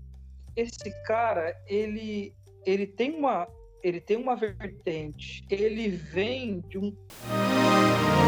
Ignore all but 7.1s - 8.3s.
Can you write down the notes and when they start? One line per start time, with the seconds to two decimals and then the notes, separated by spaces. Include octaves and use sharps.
7.19 A#2 G3 C4 D#4 D#5 D#6
7.48 C5 C6
7.78 F2 D3 F3 A#3 A#4 A#5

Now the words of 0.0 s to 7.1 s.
esse cara ele ele tem uma ele tem uma vertente, ele vem de um